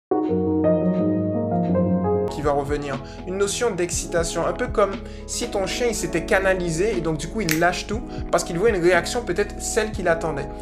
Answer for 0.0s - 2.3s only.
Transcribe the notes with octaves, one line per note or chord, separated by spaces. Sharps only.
D#4 F#4
F#2 A#4
D#4
F3 D#5
F#3
G#2
G#2
A#3
F3 F5
F#2
C5
F#2
G#4